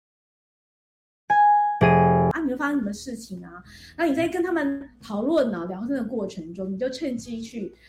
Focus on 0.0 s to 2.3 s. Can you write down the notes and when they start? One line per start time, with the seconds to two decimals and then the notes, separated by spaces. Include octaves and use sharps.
1.30 G#5
1.81 F1 G#4 D#7